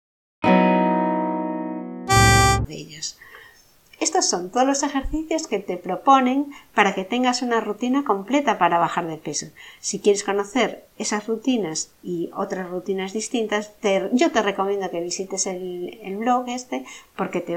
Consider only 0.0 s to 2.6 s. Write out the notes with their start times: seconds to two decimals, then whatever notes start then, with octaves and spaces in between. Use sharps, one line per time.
0.44 F#3 B3 D#4 E4
2.10 F#1 C2 A2 G4